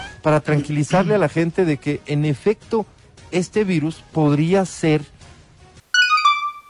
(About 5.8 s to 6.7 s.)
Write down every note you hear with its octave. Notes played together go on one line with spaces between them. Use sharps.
F#6
D#7
D#6
D7
D6